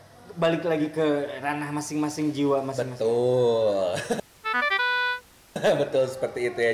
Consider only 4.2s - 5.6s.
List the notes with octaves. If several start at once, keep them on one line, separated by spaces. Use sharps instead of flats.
A4
B3
D5
G4
B4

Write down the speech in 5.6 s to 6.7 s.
betul seperti itu ya.